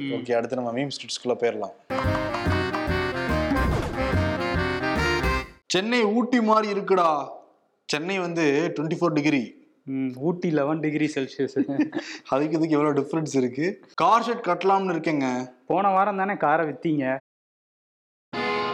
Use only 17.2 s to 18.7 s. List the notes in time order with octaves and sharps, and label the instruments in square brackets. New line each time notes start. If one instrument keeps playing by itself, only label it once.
[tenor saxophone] G#3 [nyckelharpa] B3 [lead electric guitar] F4 G#4